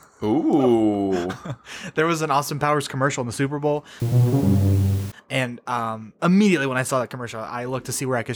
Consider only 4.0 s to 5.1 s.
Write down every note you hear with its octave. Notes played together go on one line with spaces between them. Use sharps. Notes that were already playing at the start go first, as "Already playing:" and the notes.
A#2
B2
B2
C#3
G2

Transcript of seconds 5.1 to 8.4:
and um, immediately when I saw that commercial, I looked to see where I could